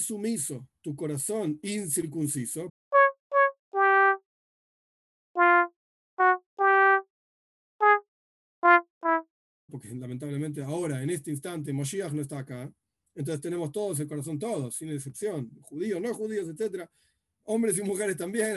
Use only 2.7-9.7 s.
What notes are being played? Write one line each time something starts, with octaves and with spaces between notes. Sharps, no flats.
C#5
C#5
G4
F4
F#4
G4
G#4
F4
E4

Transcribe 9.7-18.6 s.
porque lamentablemente ahora, en este instante, Moshiach no está acá. Entonces tenemos todos el corazón, todos, sin excepción, judíos, no judíos, etc. Hombres y mujeres también,